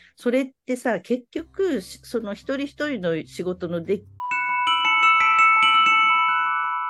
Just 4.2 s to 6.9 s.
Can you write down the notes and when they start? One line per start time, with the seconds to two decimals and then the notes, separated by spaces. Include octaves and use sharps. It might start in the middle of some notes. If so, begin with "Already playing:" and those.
Already playing: B5
4.31 F#6 C#7 E7
4.49 B5
4.67 E6 D7 F#7
4.85 A5 C#7 E7
5.03 E6 C#7 E7
5.20 A5 B6 D7
5.39 E6 C#7 E7
5.56 A5
5.63 D7 F#7
5.74 E6
5.86 C#7 E7
5.92 A5
6.10 B5
6.28 F#6
6.46 D6
6.64 B5